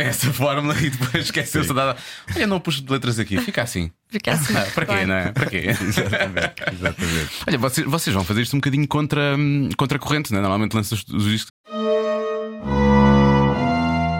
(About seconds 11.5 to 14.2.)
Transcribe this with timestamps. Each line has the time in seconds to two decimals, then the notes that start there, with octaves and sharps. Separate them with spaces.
11.69 A3 D#5
12.63 C#2 B4
13.51 E2 F5